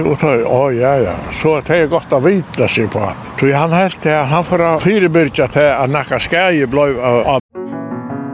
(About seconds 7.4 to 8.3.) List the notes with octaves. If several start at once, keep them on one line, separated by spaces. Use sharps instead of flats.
A#2 F#3 A#3 C#4
E3
B2
C#3